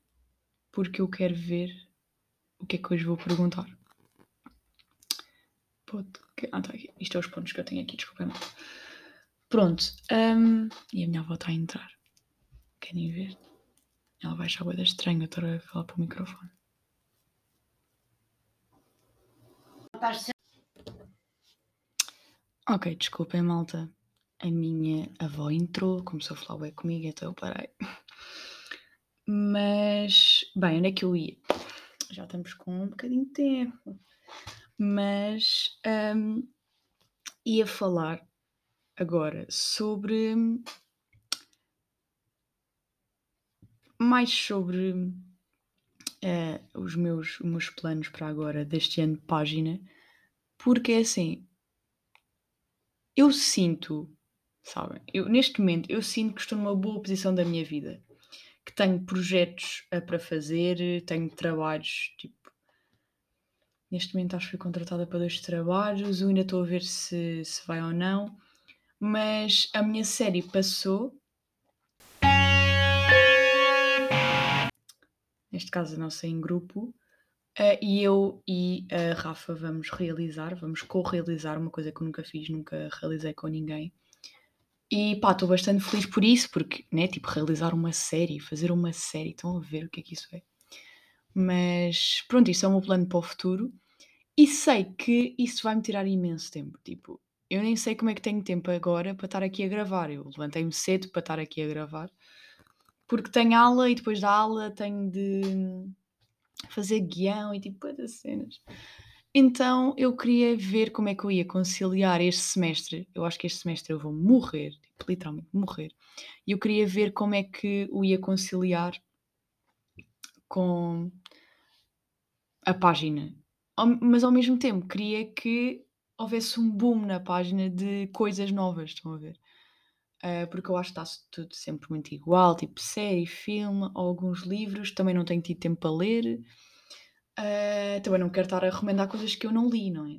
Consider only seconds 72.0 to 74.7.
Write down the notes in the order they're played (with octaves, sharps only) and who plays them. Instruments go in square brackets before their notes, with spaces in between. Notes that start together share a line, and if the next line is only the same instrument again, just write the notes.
[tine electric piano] F#2 G#5 [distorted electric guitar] C#4
[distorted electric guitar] C#4 [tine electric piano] C5 A6
[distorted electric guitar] C#3 A#3